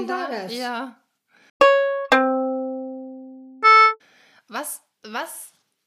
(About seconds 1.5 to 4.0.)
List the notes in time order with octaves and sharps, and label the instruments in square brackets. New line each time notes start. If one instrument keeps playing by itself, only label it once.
[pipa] C#5
C4
[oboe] A4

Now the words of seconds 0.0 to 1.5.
so da. Das. Ja.